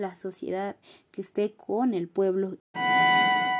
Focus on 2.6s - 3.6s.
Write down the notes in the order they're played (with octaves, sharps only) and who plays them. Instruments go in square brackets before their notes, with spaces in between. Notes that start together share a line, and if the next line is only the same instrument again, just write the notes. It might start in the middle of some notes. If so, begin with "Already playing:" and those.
[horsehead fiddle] F#5 B5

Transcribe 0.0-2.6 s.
la sociedad, que esté con el pueblo